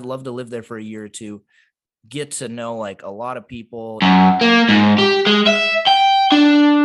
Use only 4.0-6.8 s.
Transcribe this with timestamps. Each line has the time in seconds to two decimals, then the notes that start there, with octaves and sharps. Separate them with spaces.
4.02 F#2
4.41 A#3
4.69 G#2
4.98 G4
5.26 G#3
5.47 E5
5.87 G5
6.32 D4